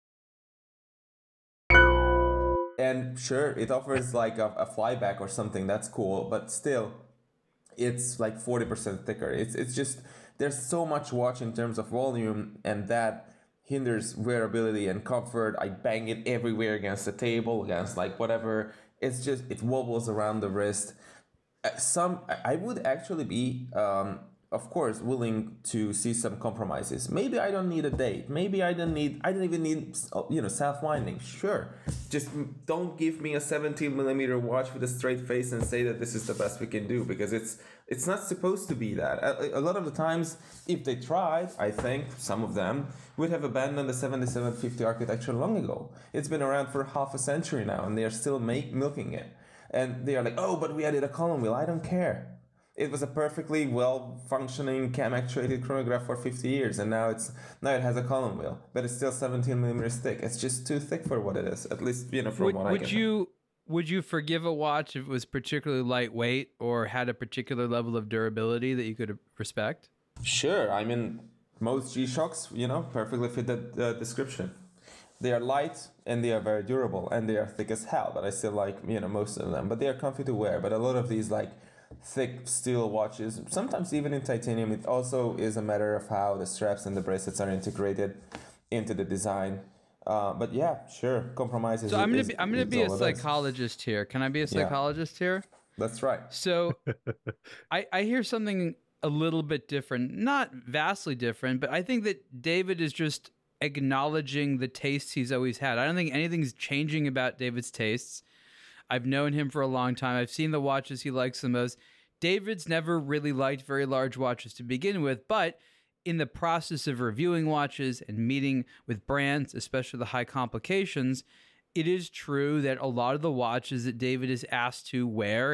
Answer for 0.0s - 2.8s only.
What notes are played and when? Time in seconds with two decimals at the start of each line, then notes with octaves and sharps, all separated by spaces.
1.70 B1 F4 C5 B5 F#6 C#7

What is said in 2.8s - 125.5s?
and sure it offers like a, a flyback or something that's cool but still it's like 40% thicker it's, it's just there's so much watch in terms of volume and that hinders wearability and comfort i bang it everywhere against the table against like whatever it's just it wobbles around the wrist. Uh, some i would actually be um, of course willing to see some compromises. Maybe i don't need a date. Maybe i don't need i don't even need you know self winding. Sure. Just don't give me a 17 millimeter watch with a straight face and say that this is the best we can do because it's it's not supposed to be that. A, a lot of the times if they tried i think some of them would have abandoned the 7750 architecture long ago. It's been around for half a century now and they are still make, milking it. And they are like oh but we added a column wheel. I don't care it was a perfectly well functioning cam actuated chronograph for 50 years and now it's now it has a column wheel but it's still 17 millimeters thick. It's just too thick for what it is at least you know from would, what would i would you would you forgive a watch if it was particularly lightweight or had a particular level of durability that you could respect? Sure i mean most g-shocks you know perfectly fit that uh, description. They are light and they are very durable and they are thick as hell but i still like you know most of them. But they are comfy to wear but a lot of these like thick steel watches, sometimes even in titanium. It also is a matter of how the straps and the bracelets are integrated into the design. Uh, but yeah, sure, compromises. So I'm gonna be I'm gonna be a psychologist here. Can I be a psychologist yeah. here? That's right. So I I hear something a little bit different, not vastly different, but I think that David is just acknowledging the tastes he's always had. I don't think anything's changing about David's tastes. I've known him for a long time. I've seen the watches he likes the most. David's never really liked very large watches to begin with, but in the process of reviewing watches and meeting with brands, especially the high complications, it is true that a lot of the watches that David is asked to wear